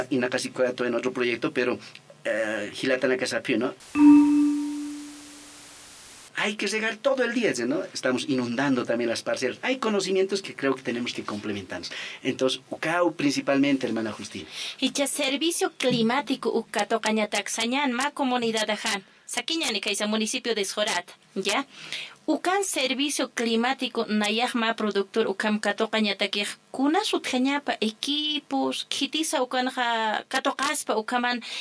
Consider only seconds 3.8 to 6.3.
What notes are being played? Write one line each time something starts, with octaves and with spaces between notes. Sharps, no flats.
D4 A#5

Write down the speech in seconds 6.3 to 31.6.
Hay que regar todo el día, ¿no? Estamos inundando también las parcelas. Hay conocimientos que creo que tenemos que complementarnos. Entonces, UCAU principalmente, hermana Justina. Y ya servicio climático UCATO Cañataxañán, ma comunidad de Han. Saquiñani, que es el municipio de Sorat, ¿ya? ukan servicio climático nayahma productor ukam katoqa ñatakij kunasut jañapa equipos kitisa ukanja katoqaspa ukaman